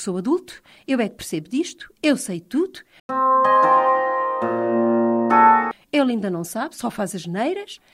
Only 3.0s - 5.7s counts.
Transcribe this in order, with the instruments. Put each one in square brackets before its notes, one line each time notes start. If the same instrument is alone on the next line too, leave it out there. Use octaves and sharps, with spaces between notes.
[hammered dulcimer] C4
D#5 G#5 C6
F4 A#4 C5 G5
A#2
F#4 G#4 A4 G#5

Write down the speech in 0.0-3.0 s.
sou adulto, eu é que percebo disto, eu sei tudo,